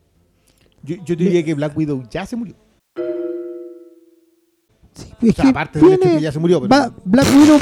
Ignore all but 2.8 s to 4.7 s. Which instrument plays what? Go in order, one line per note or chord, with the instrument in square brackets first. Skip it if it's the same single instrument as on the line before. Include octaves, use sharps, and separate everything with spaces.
[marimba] E4 F4 B4 D#5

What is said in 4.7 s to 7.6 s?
Sí, O sea, que aparte del hecho que ya se murió, pero- va- Black Widow